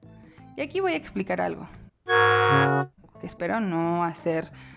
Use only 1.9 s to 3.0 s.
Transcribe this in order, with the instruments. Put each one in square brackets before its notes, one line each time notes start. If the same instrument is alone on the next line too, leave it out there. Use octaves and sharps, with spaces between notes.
[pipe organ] G#2 C#6 G#6 [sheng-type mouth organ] F#4 [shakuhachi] A#4
[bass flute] C#3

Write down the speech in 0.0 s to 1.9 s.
Y aquí voy a explicar algo,